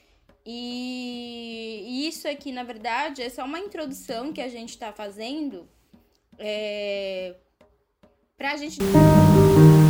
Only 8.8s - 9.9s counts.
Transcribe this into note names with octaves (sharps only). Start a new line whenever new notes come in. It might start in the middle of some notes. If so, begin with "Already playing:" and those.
Already playing: G3
G#1 D#4
G2
G3
D#3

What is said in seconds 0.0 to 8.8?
E, isso aqui, na verdade, é só uma introdução que a gente está fazendo é, para a gente